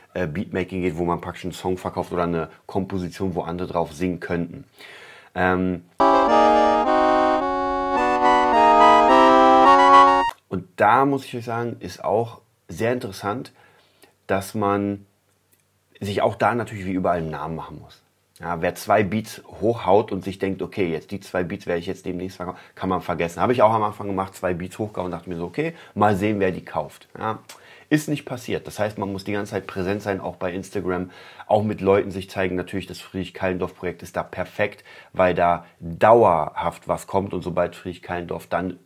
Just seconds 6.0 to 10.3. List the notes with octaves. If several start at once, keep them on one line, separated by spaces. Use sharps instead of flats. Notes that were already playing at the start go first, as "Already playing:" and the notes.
Already playing: C#4 E4 G4
C5
A#3 D#4 G#4 D5
D5
C4 D#4 F#4
C#4 F#4
B3 D4 F#4 A5
B5
A#3 D#4 G#4 A#5
B5
C4 E4 G4 A#5
C#4 F#4 A#5
B5
B5
A#5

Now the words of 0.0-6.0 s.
äh, Beatmaking geht, wo man praktisch einen Song verkauft oder eine Komposition, wo andere drauf singen könnten. Ähm,